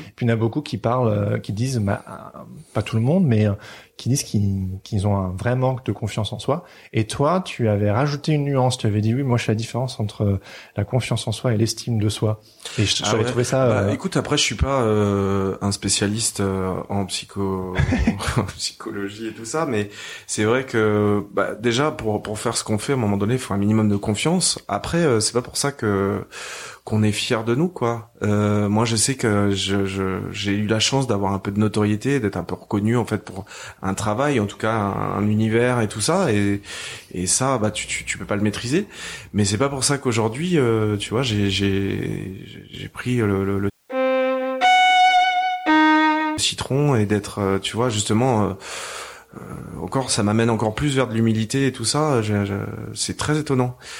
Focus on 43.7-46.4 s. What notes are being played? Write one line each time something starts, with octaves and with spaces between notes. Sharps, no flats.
C4
F#5
D#4